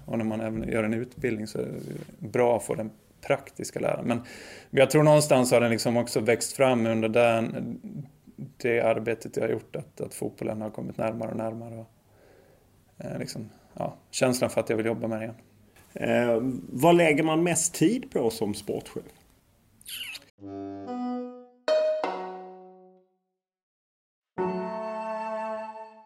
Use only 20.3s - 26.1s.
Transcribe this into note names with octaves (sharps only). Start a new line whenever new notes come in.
G2
B3
D#5
F#3
F#3 A3 A5